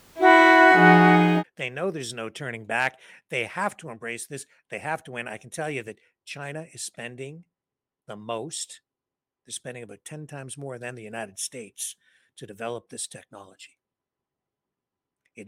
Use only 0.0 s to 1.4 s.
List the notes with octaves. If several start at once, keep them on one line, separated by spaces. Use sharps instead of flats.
E4 F#4 B5
F3 D#4 G#4